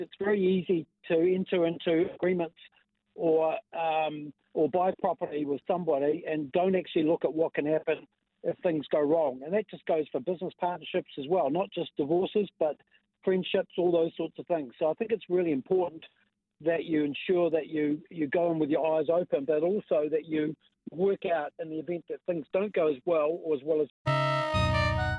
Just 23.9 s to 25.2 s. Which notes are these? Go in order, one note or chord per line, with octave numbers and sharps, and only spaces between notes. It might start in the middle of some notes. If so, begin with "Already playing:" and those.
C#3 D#4 E5
D1 F#2 B2 D#6
D5
F#5